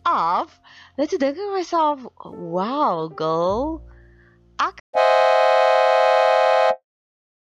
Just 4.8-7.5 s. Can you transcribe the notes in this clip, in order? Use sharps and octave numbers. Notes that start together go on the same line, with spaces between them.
C5 D#5 E5 F#5 G#5